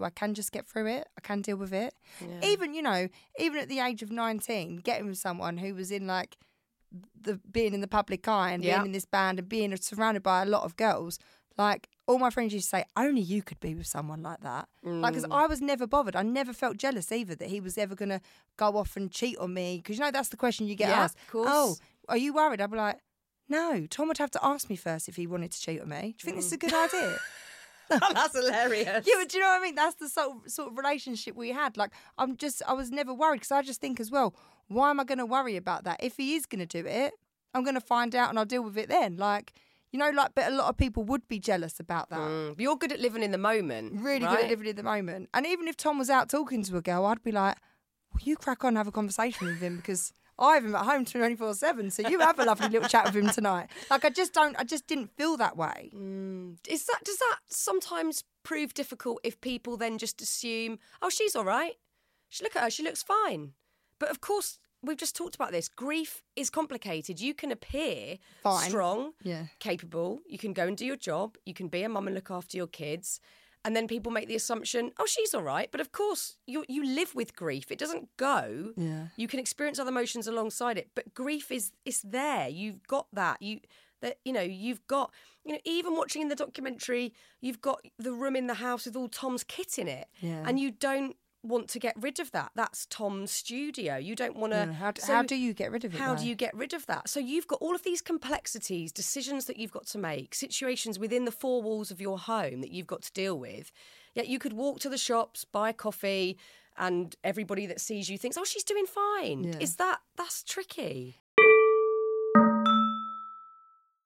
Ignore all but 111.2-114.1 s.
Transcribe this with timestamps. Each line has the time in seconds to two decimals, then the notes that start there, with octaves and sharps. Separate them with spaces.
111.38 A4
112.35 A3
112.66 E6